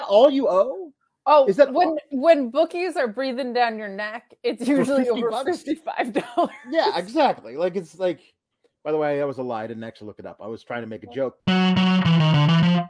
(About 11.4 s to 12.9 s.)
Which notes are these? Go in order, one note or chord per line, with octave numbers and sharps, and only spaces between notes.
F#3
F#3
E3
D#3
D3
E3
F3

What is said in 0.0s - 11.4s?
all you owe? Oh, Is that when when bookies are breathing down your neck, it's usually 50 over bucks? fifty five dollars. Yeah, exactly. Like it's like. By the way, that was a lie. I didn't actually look it up. I was trying to make a joke